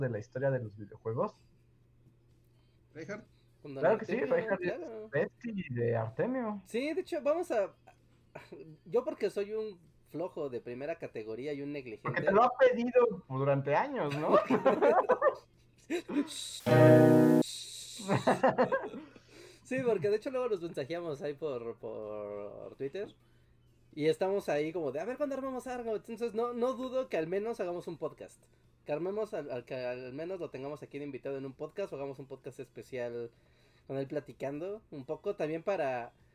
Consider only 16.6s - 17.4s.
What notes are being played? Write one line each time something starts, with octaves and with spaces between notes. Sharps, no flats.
B2 D#3 D#4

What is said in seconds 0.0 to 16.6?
de la historia de los videojuegos? Reinhardt, Claro que sí, Reinhardt es de Artemio. Sí, de hecho, vamos a. Yo, porque soy un flojo de primera categoría y un Porque negligente. te lo ha pedido durante años, ¿no?